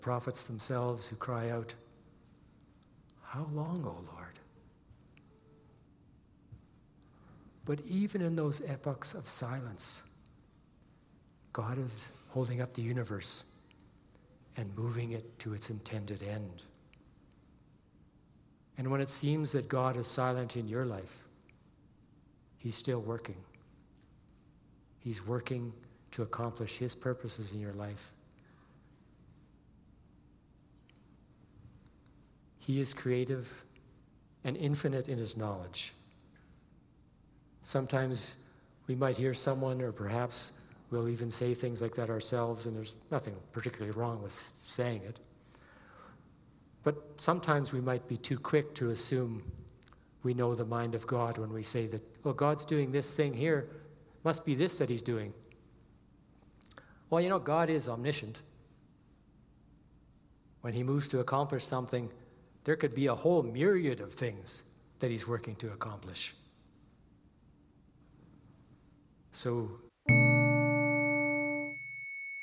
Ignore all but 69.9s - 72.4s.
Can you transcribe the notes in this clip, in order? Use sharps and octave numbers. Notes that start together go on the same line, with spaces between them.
B2 D3 A3 D4 C#7